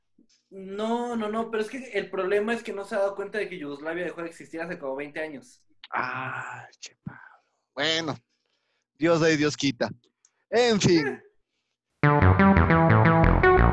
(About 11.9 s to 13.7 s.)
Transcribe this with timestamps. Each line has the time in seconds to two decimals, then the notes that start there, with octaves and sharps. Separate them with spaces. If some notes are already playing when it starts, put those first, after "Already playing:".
12.03 D3
12.22 F#2
12.39 G3
12.56 E2
12.70 E3
12.90 A2
13.05 E3
13.24 F1
13.43 F#4
13.57 A#1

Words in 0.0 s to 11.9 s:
No, no, no, pero es que el problema es que no se ha dado cuenta de que Yugoslavia dejó de existir hace como 20 años. Ah, che Pablo. Bueno, Dios da y Dios quita. En fin,